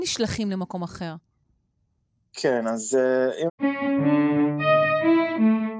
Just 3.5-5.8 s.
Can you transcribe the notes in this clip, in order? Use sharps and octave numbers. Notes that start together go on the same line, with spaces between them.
C#4
D3
D#5
E4
A3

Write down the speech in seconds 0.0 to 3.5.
נשלחים למקום אחר. כן, אז אה, אם,